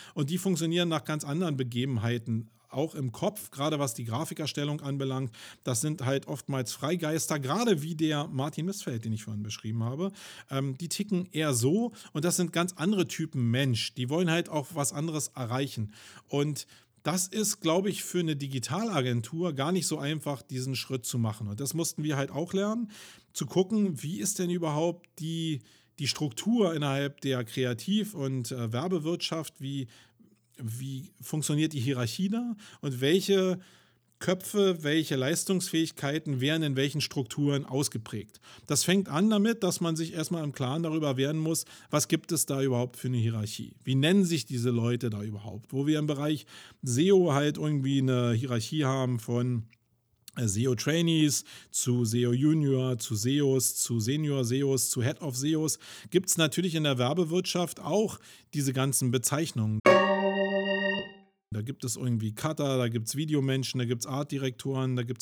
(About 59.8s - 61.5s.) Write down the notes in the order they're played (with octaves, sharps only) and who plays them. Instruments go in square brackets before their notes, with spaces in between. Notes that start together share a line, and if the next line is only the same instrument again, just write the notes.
[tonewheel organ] G3 A#5 [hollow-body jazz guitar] G4 C#5